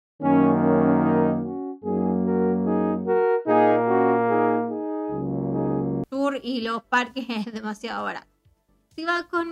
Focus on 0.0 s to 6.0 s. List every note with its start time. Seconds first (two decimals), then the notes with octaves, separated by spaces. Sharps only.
0.21 F#2 D#3 A#3 C#4
0.62 C#4
1.03 D#4
1.43 C#4 F#4
1.84 F#2 F#3 A#3 D#4 G#4
2.24 F#4 A#4
2.65 D#4 G#4
3.07 F#4 A#4
3.47 A#2 A#3 D#4 G#4
3.88 C#4 F#4
4.29 D#4 G#4
4.69 D#4 G#4
5.10 C#2 C#3 F#3 A#3
5.51 D#4 G#4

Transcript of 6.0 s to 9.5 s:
tours y los parques es demasiado barato. Si vas con